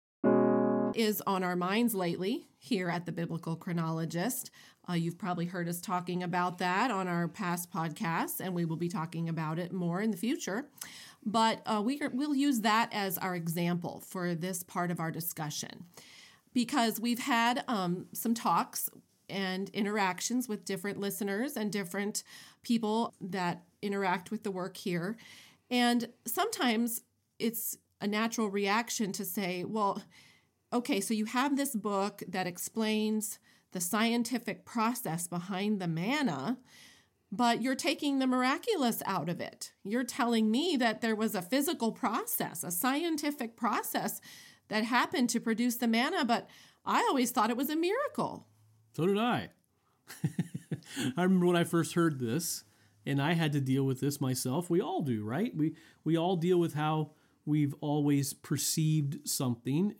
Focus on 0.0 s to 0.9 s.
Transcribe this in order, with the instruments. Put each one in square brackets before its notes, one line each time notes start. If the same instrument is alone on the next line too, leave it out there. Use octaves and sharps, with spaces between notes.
[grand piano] B2 G#3 C#4